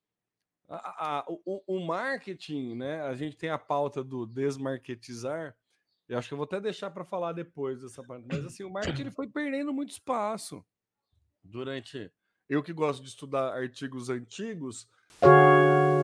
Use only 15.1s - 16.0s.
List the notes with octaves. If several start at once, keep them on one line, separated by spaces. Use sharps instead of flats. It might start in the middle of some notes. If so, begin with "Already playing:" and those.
D3 F#4 G#4 C#5 F5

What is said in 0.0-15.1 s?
A, a, o, o, marketing, né? A gente tem a pauta do desmarketizar. Eu acho que eu vou até deixar para falar depois dessa parte. Mas assim, o marketing ele foi perdendo muito espaço durante. Eu que gosto de estudar artigos antigos,